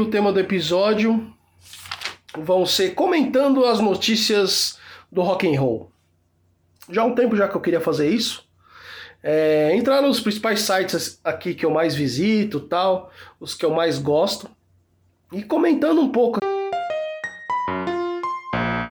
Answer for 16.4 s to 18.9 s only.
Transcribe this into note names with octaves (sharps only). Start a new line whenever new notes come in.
G4
F5
D#5
A#6
B5
F#2
F4
C6
A#1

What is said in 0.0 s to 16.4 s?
o tema do episódio, vão ser comentando as notícias do rock and roll já há um tempo já que eu queria fazer isso. É, entrar nos principais sites aqui que eu mais visito, tal, os que eu mais gosto, e comentando um pouco